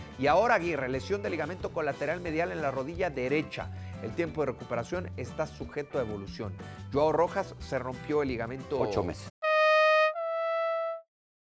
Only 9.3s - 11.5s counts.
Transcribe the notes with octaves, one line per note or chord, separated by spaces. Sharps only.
D#5
E5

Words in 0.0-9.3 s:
Y ahora Aguirre, lesión de ligamento colateral medial en la rodilla derecha. El tiempo de recuperación está sujeto a evolución. Joao Rojas se rompió el ligamento ocho meses.